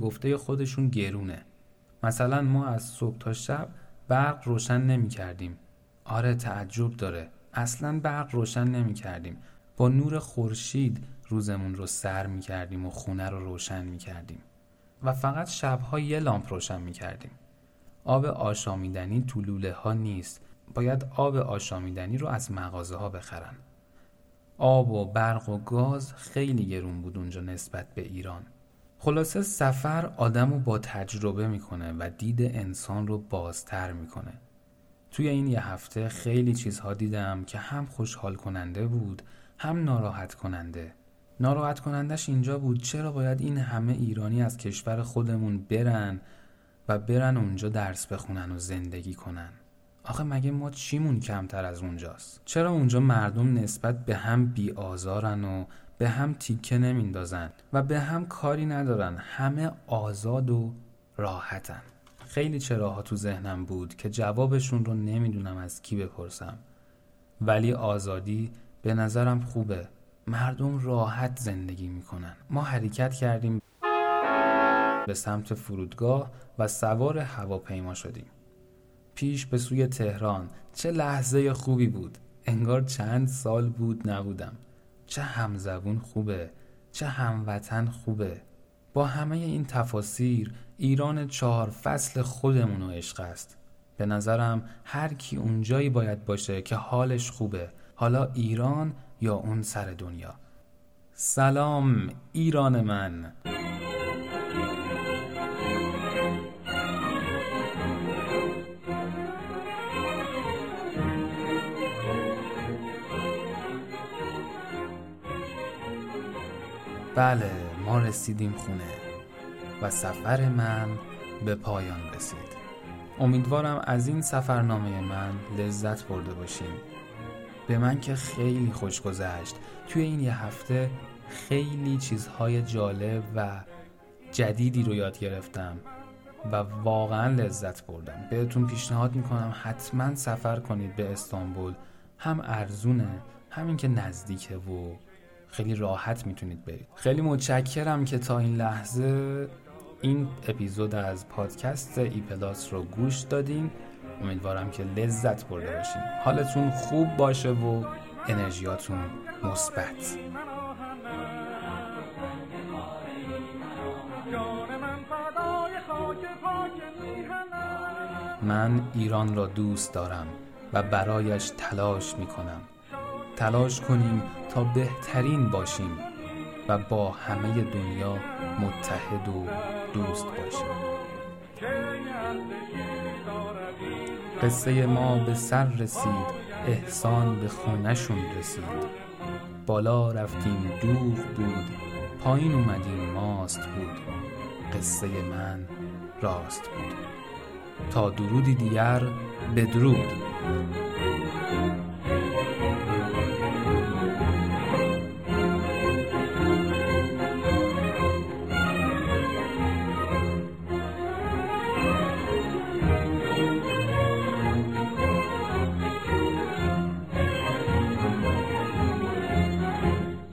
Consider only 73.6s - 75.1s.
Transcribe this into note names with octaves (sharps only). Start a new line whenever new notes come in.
F4 G#4
A2 C3 E3 C#4